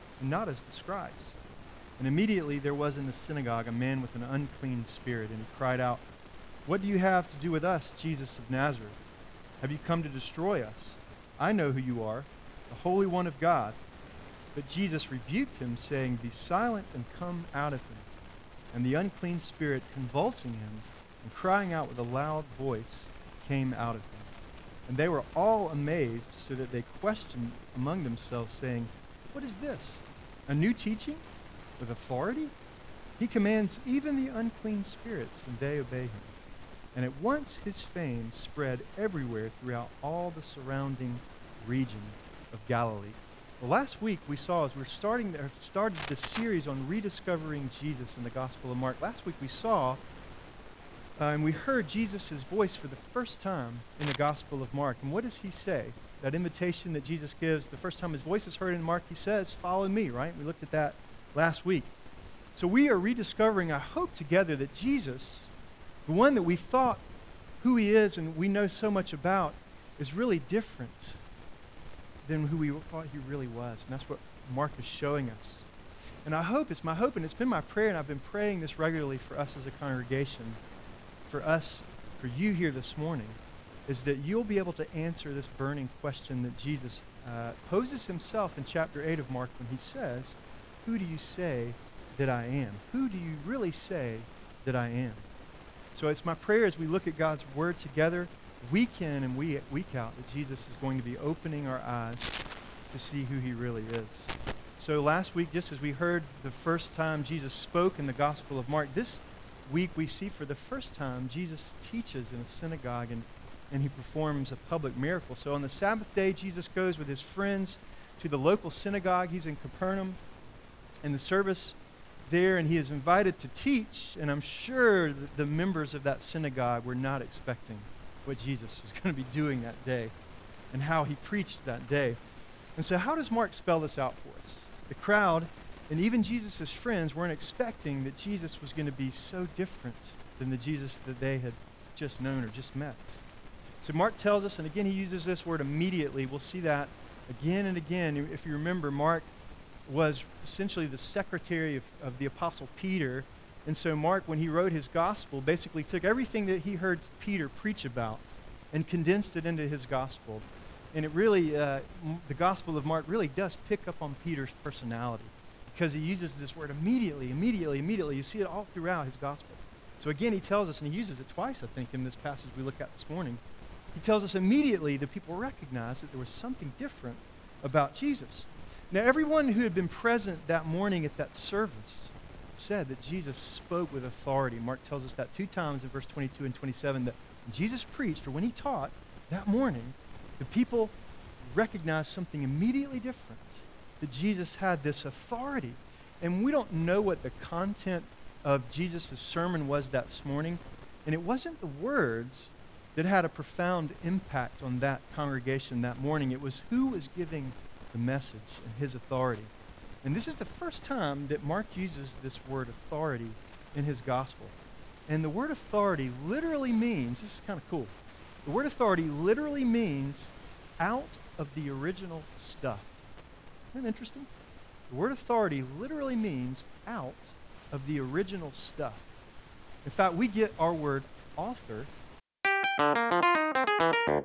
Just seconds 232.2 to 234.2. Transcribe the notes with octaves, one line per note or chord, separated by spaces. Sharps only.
G4
G5
D3
A#3
F3
F4
D#4
C4
G#4
E3
A#4
D2